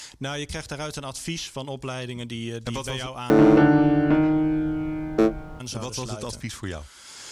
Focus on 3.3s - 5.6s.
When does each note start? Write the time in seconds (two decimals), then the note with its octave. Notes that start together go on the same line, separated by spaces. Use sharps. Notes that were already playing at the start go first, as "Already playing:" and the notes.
Already playing: A2 D3
3.39 D#3
3.57 D3
4.10 D#3
5.18 A2